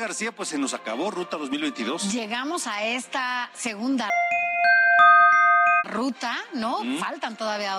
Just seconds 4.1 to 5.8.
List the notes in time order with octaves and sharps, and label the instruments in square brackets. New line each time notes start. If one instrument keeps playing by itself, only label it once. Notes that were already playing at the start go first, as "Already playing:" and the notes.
Already playing: [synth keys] F5 [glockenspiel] C7
[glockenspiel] D#7
G6
D#6
C7
D#7